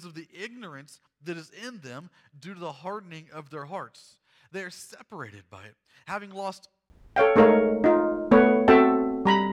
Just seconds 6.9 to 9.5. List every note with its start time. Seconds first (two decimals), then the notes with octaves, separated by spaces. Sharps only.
7.16 A4 C#5 F5 G5
7.36 G#3 A3 D#4 A#4 C#5 F5
7.84 D#4 F4
8.31 A3 B3 B4 C#5
8.68 C4 F#4 A4 E5 G5 A5
9.25 G3 A#5 B5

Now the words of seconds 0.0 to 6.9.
of the ignorance that is in them due to the hardening of their hearts. They are separated by it. Having lost